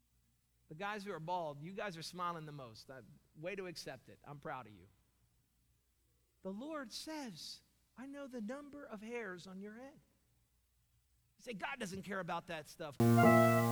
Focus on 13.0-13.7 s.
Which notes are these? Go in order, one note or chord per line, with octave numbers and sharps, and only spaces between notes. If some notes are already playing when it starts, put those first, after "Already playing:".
Already playing: A#2
F5
A#2 E5